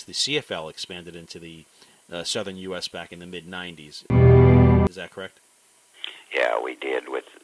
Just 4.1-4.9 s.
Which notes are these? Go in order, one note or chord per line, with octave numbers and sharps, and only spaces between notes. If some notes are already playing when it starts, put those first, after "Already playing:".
Already playing: E2 B2 G3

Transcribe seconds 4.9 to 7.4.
Is that correct? Yeah, we did with